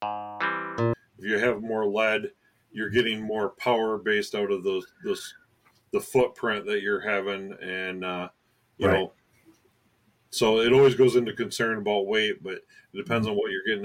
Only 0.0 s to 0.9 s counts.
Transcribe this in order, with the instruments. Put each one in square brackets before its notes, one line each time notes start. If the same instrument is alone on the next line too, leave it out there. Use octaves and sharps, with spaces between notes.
[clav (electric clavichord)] G#2
E3 G3 C4
[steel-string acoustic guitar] A#2